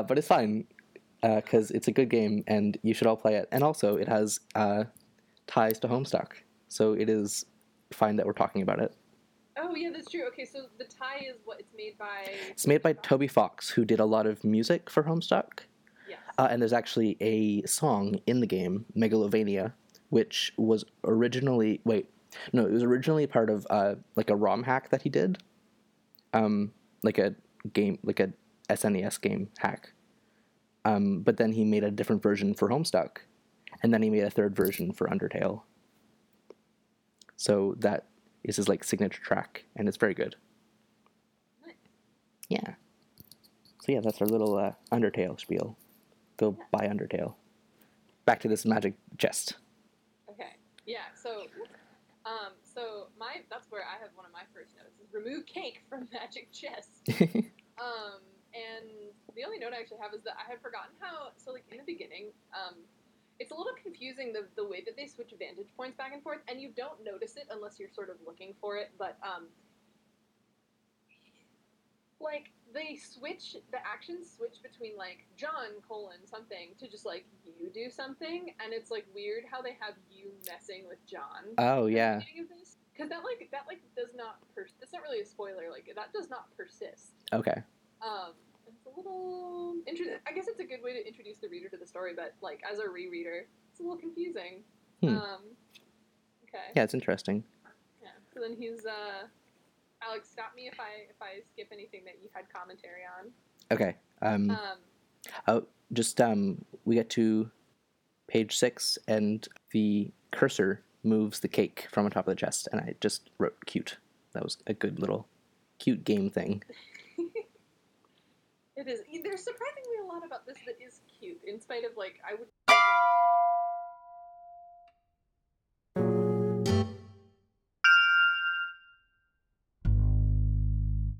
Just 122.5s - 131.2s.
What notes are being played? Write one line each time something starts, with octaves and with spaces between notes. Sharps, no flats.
F5 B5 D6 F6
A#2 F#3 G#4
G2 A3 G4
F6 G6 F7
G#1